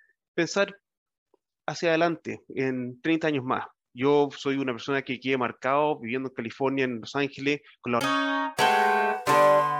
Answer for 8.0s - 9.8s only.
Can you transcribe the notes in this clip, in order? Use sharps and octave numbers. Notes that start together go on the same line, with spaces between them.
C#4 D#4
G#3 A3 G4 B4 F#5
D3 G3 B3 D4 C6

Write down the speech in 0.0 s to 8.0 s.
pensar hacia adelante, en 30 años más. Yo soy una persona que quedé marcado viviendo en California, en Los Ángeles, con las